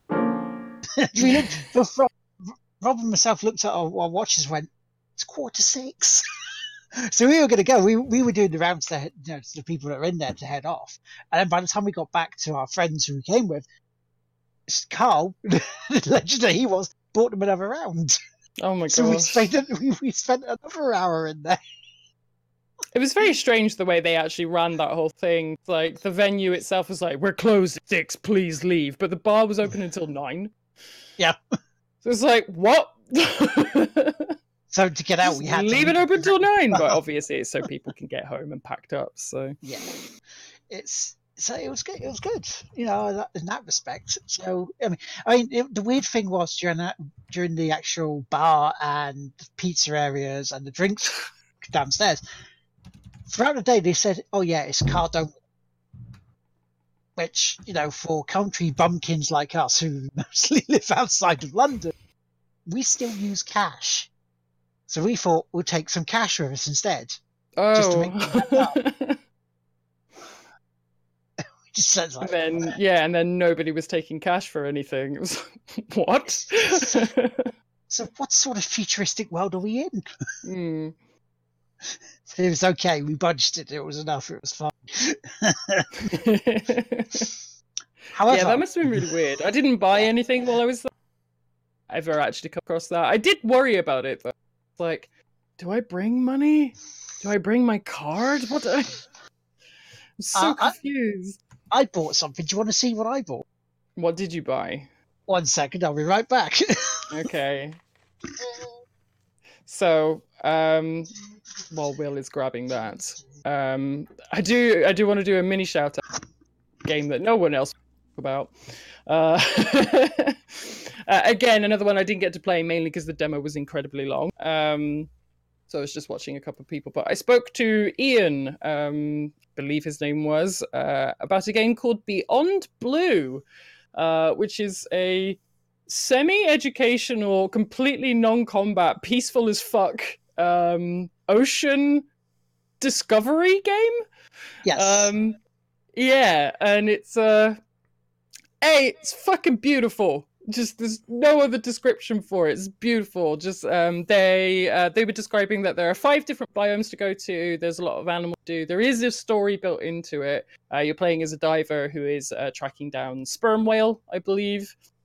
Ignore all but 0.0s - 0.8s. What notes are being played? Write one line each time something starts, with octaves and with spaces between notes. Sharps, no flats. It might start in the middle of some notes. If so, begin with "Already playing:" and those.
D3 F3 A#3 C#4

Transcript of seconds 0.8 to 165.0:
we looked, Rob and myself looked at our, our watches, went, "It's quarter six. so we were going to go. We we were doing the rounds to, you know, to the people that are in there to head off. And then by the time we got back to our friends who we came with, Carl, the legend that he was, bought them another round. Oh my god! So we spent we, we spent another hour in there. It was very strange the way they actually ran that whole thing. Like the venue itself was like, "We're closed at six, please leave," but the bar was open until nine. Yeah. So it's like, what? So to get out, Just we had to leave to it open till nine. But obviously, it's so people can get home and packed up. So yeah, it's so it was good. It was good, you know, in that respect. So I mean, I mean, it, the weird thing was during that during the actual bar and pizza areas and the drinks downstairs. Throughout the day, they said, "Oh yeah, it's card only," which you know, for country bumpkins like us who mostly live outside of London, we still use cash. So we thought we'll take some cash with us instead. Just to oh. Just sounds like And then yeah, and then nobody was taking cash for anything. It was what? So, what sort of futuristic world are we in? Hmm. It was okay. We budgeted. It it was enough. It was fine. However, yeah, that must have been really weird. I didn't buy anything while I was there. Ever actually come across that? I did worry about it though. Like, do I bring money? Do I bring my card? What? Do I... I'm so Uh, confused. I bought something. Do you want to see what I bought? What did you buy? One second. I'll be right back. Okay. So, um, while Will is grabbing that, um, I do I do want to do a mini shout out game that no one else about. Uh, uh, again, another one I didn't get to play mainly because the demo was incredibly long. Um, so I was just watching a couple of people, but I spoke to Ian, um, believe his name was, uh, about a game called Beyond Blue, uh, which is a semi-educational, completely non-combat, peaceful as fuck um, ocean discovery game. yes. Um, yeah, and it's uh, hey, it's fucking beautiful. Just there's no other description for it. It's beautiful. Just um, they uh, they were describing that there are five different biomes to go to. There's a lot of animals to do. There is a story built into it. Uh, you're playing as a diver who is uh, tracking down sperm whale, I believe.